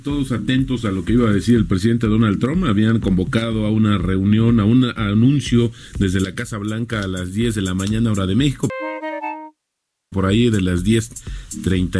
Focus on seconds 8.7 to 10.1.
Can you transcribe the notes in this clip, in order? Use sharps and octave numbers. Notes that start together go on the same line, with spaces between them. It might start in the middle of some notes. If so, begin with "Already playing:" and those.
Already playing: C5
D#4
D#4 D#5
D5
D#4 F#5 A5